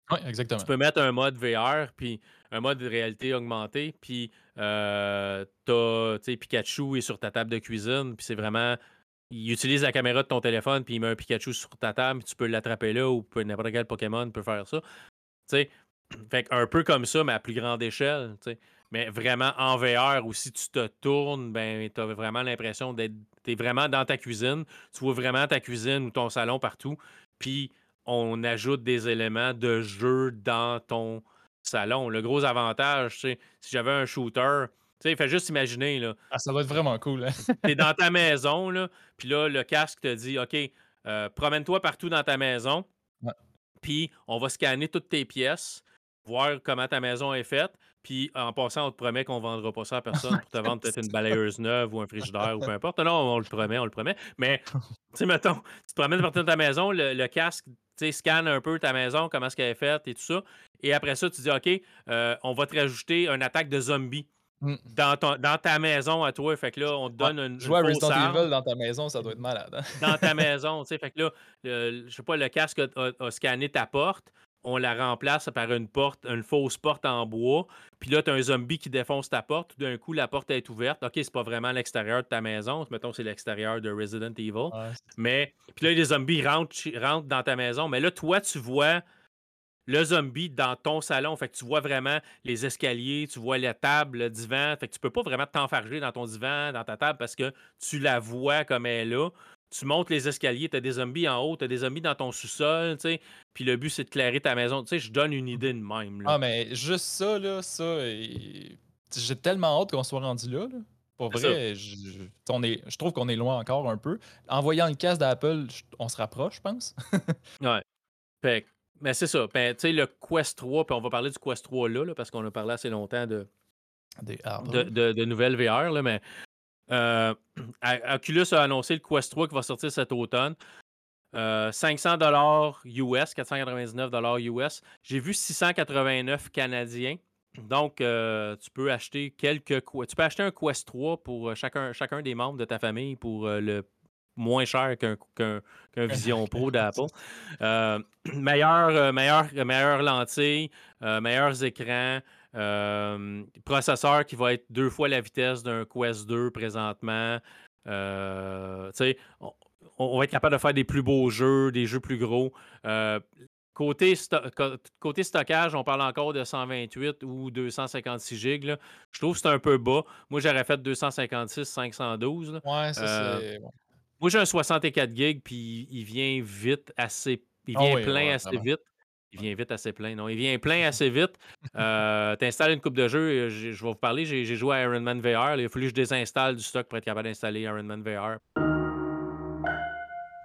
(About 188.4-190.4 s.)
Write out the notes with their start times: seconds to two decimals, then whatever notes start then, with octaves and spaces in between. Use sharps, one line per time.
188.56 D2 D#3 D#4 F6
189.64 F5 F#6